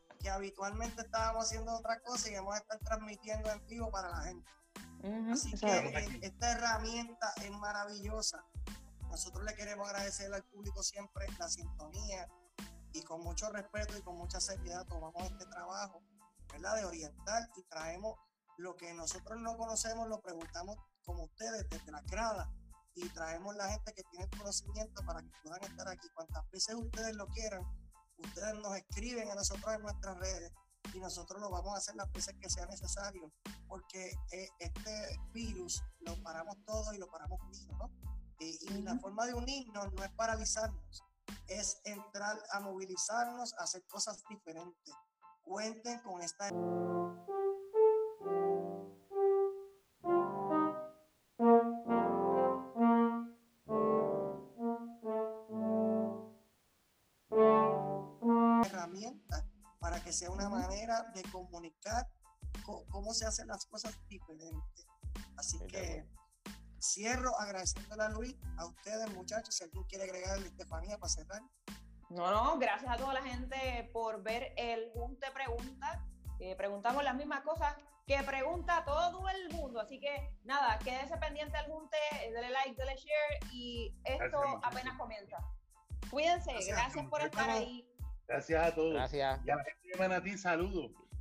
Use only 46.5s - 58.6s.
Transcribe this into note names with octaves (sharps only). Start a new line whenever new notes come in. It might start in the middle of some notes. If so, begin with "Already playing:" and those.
Already playing: A2 F3
F4
G4
A4
G2 F3 G4
G4
D2 C3 G3 F4
D#4
A#3
F2 C3 G3 A#3
C4
A#3
D2 C3 D#3 G3 A3
A#3
A3
A2 G3 A3
D2 D3 G3 A3
A#3